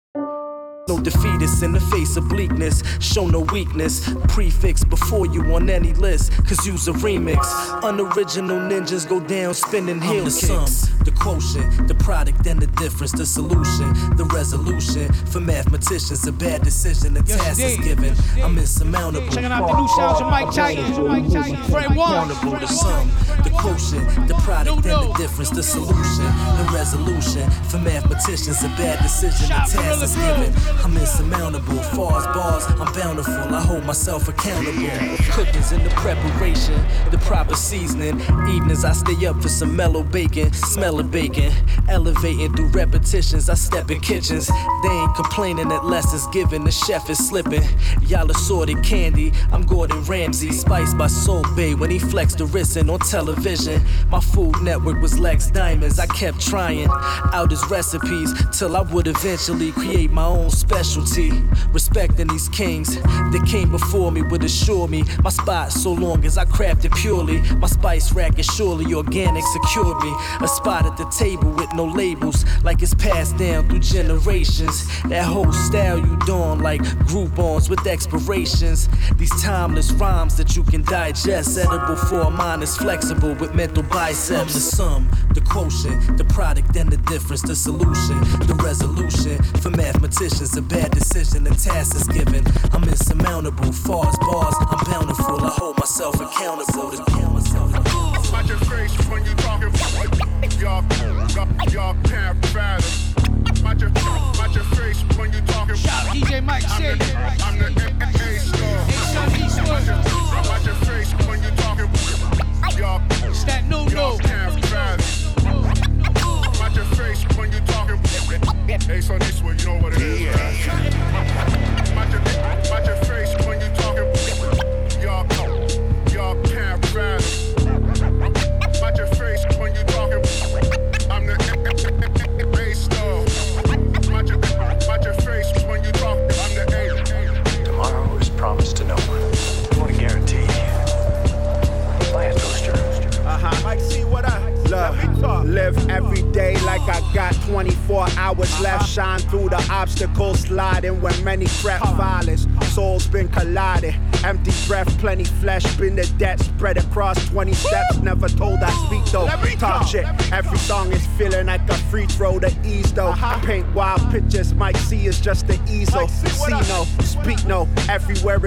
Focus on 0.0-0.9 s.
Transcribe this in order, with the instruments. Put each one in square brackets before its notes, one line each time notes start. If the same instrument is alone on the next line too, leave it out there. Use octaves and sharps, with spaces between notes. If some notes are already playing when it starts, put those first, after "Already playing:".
[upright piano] D4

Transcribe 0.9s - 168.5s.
no defeatist in the face of bleakness. Show no weakness. Prefix before you on any list, cause you's a remix. Unoriginal ninjas go down spinning heel the kicks. The quotient, the product and the difference, the solution, the resolution. For mathematicians, a bad decision, the task is given. I'm insurmountable. Checking out the new sounds of Mike Titan. Mike One. To some, the quotient, the product and the difference, the solution, the resolution. For mathematicians, a bad decision, the task is given. I'm insurmountable. Far as bars, I'm bountiful. I hold myself accountable. Cooking's in the preparation, the proper seasoning. Evenings, I stay up for some mellow bacon, smell of bacon. Elevating through repetitions, I step in kitchens. They ain't complaining that less is given, the chef is slipping. Y'all assorted candy, I'm Gordon Ramsay, spiced by Salt Bae when he flexed the wrist on television. My food network was Lex Diamonds, I kept trying out his recipes till I would eventually create my own specialty. Respecting these kings that came before me would assure me my spot so long as I crafted purely. My spice rack is surely organic, secured me a spot at the table with no labels, like it's passed down through generations. That whole style you don like Groupons with expirations. These timeless rhymes that you can digest, edible for a mind is flexible with mental biceps. The sum, the quotient, the product and the difference, the solution, the resolution. For mathematicians, a bad decision, the task is given. I'm insurmountable, far as bars, I'm bountiful. I hold myself accountable. To Watch your face when you talking. Y'all, y'all, y'all can't fathom. Watch your, watch your face when you talking. Shout DJ Mike the, I'm the A star. Watch your, watch your face when you talking. Y'all, Stat Everywhere